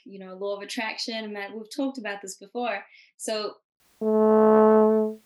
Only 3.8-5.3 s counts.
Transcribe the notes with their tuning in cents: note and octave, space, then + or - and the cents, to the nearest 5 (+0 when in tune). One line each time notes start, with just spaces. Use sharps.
A3 -25